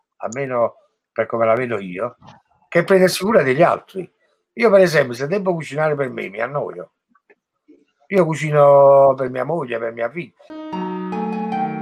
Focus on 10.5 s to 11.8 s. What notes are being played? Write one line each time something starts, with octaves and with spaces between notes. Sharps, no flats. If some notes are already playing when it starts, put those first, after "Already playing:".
Already playing: D#4
F#3 A#5
A3 G#5
G#5
D#3 G5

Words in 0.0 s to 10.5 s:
almeno per come la vedo io, che prendersi cura degli altri. Io, per esempio, se devo cucinare per me, mi annoio. Io cucino per mia moglie, per mia figlia.